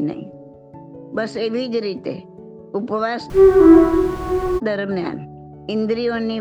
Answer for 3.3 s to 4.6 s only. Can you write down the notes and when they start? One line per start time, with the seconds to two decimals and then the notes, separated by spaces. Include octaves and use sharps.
3.34 G4
3.48 F#4
3.60 E4
3.74 F#4